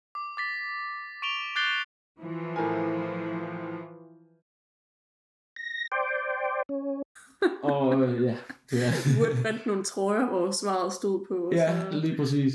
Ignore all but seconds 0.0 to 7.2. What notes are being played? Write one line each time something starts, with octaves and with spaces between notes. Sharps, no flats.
D6
D6 A6 B6
C#6 D7 F7 G7
D6 F#6 G6 A6 C7 G7
E3 F3
A2 A#4 G#5
A#6
C5 D5 G5
C#4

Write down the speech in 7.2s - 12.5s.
Og øh, ja, det er... Du burde printe nogle trøjer, hvor svaret stod på, og Ja, så lige præcis.